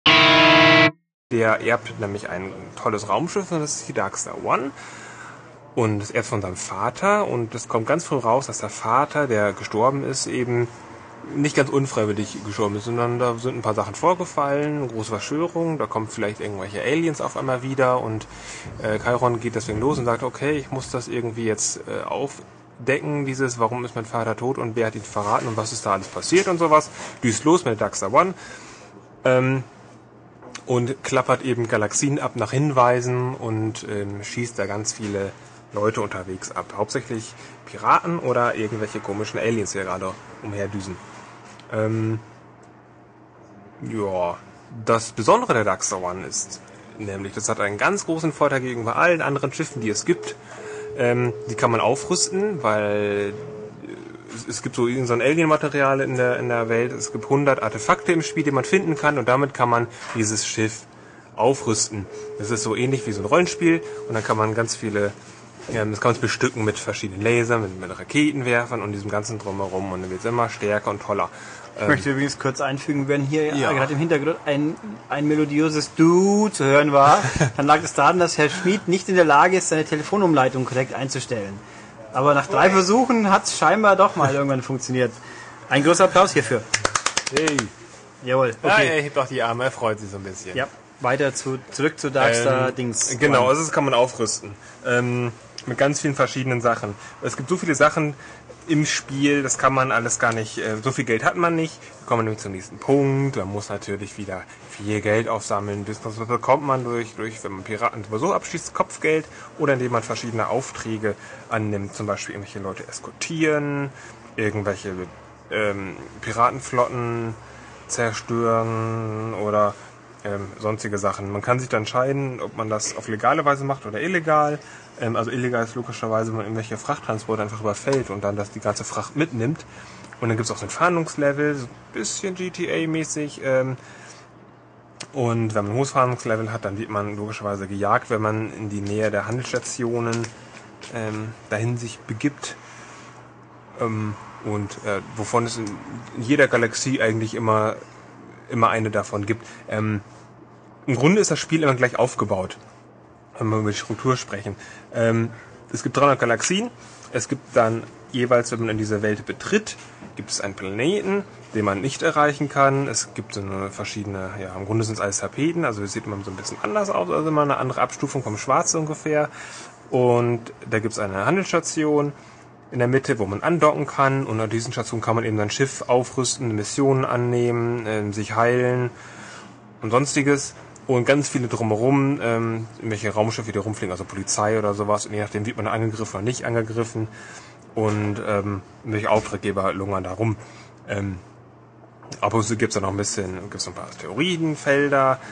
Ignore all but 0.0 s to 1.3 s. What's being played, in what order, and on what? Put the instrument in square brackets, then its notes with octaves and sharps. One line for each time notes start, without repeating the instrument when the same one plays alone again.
[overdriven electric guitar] D#3 E4